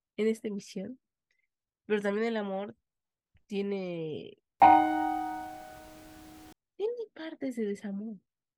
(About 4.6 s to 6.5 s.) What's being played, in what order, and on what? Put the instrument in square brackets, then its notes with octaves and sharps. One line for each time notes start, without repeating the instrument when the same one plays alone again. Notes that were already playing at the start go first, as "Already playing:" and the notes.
[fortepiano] D#4 F#5 A#5 [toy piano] G5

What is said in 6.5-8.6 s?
tiene partes de desamor,